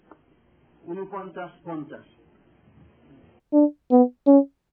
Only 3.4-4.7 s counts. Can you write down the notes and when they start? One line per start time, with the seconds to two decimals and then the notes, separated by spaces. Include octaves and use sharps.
3.53 D4
3.91 B3
4.27 C#4